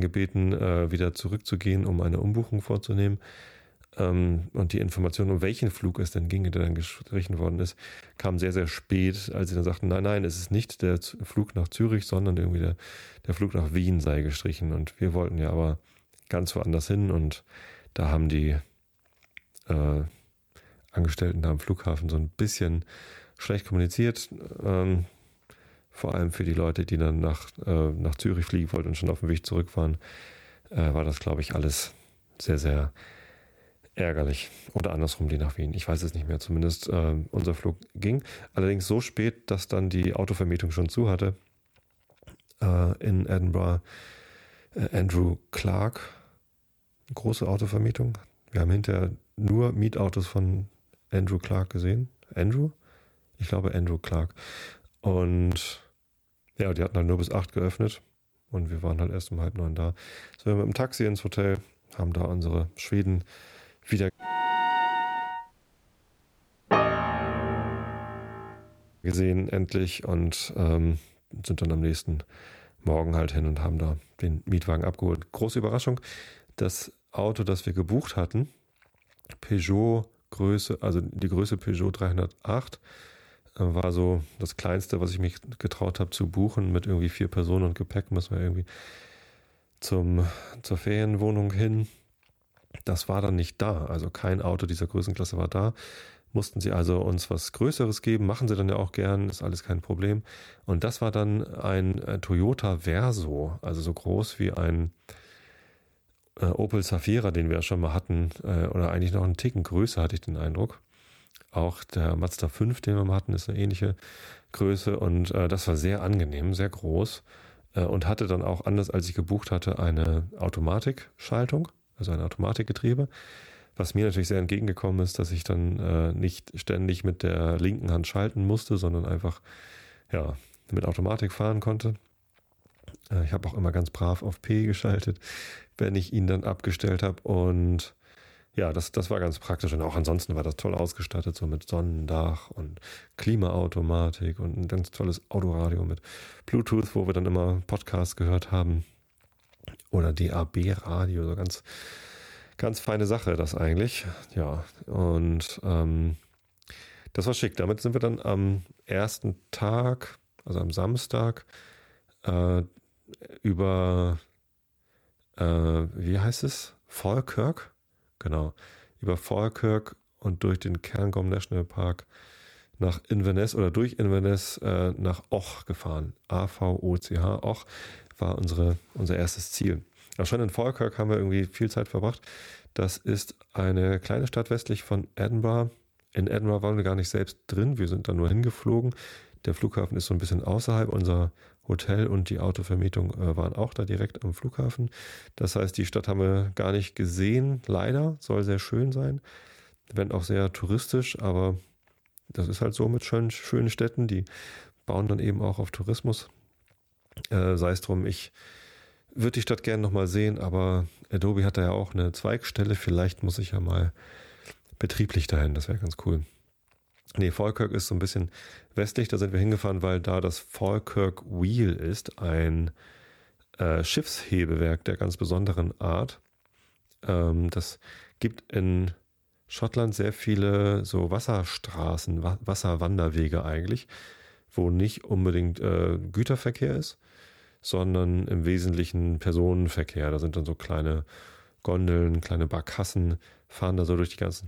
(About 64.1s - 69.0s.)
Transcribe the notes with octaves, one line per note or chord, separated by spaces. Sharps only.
F#5 A#5
A1 D#2 A2 D#5 D6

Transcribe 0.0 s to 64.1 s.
gebeten, äh, wieder zurückzugehen, um eine Umbuchung vorzunehmen. Ähm, und die Information, um welchen Flug es denn ginge, der dann gestrichen worden ist, kam sehr, sehr spät, als sie dann sagten, nein, nein, es ist nicht der Flug nach Zürich, sondern irgendwie der, der Flug nach Wien sei gestrichen. Und wir wollten ja aber ganz woanders hin und da haben die äh, Angestellten da am Flughafen so ein bisschen schlecht kommuniziert. Ähm, vor allem für die Leute, die dann nach, äh, nach Zürich fliegen wollten und schon auf dem Weg zurück waren, äh, war das, glaube ich, alles sehr, sehr ärgerlich. Oder andersrum, die nach Wien. Ich weiß es nicht mehr. Zumindest äh, unser Flug ging. Allerdings so spät, dass dann die Autovermietung schon zu hatte. Äh, in Edinburgh äh, Andrew Clark. Große Autovermietung. Wir haben hinterher nur Mietautos von Andrew Clark gesehen. Andrew? Ich glaube Andrew Clark. Und ja, die hatten halt nur bis acht geöffnet und wir waren halt erst um halb neun da. So, wir mit dem Taxi ins Hotel, haben da unsere Schweden wieder